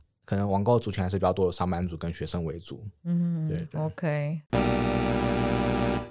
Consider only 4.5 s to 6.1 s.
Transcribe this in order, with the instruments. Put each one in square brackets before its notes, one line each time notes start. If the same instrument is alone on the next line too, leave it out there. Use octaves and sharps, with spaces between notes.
[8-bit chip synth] B1 A#2 G3